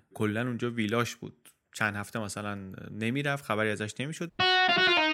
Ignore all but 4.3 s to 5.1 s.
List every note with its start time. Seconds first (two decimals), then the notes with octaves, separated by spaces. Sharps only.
4.40 F#4
4.69 F4
4.78 F#4
4.87 F4
4.98 D#4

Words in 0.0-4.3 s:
کلا اونجا ویلاش بود. چند هفته مثلا نمی‌رفت خبری ازش نمی‌شد.